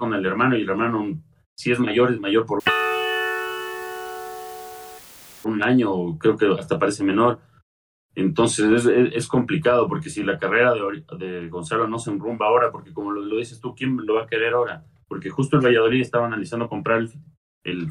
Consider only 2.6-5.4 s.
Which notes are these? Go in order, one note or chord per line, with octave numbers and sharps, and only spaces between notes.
F#4 A4 D#6